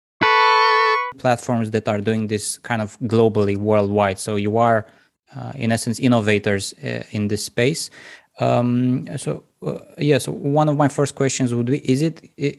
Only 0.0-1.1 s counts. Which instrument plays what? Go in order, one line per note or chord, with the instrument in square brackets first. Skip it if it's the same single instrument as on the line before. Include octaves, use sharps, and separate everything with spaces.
[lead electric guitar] A4 [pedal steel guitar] B4 [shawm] C#6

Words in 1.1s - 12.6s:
platforms that are doing this kind of globally worldwide. So you are, uh, in essence, innovators uh, in this space. Um, so uh, yeah, so one of my first questions would be: Is it